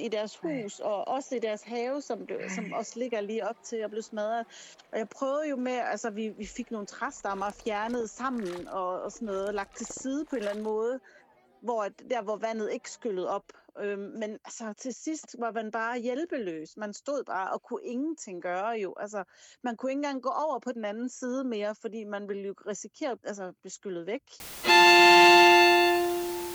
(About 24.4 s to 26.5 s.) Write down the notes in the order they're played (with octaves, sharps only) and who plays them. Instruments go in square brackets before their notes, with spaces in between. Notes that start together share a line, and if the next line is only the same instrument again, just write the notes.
[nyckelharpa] F4 A5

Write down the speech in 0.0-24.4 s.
i deres hus, og også i deres have, som, blev, som også ligger lige op til at blive smadret. Og jeg prøvede jo med, altså vi, vi fik nogle træstammer fjernet sammen og, og sådan noget, lagt til side på en eller anden måde, hvor der hvor vandet ikke skyllede op. Øhm, men altså, til sidst var man bare hjælpeløs. Man stod bare og kunne ingenting gøre jo. Altså, man kunne ikke engang gå over på den anden side mere, fordi man ville jo risikere altså, at blive skyllet væk,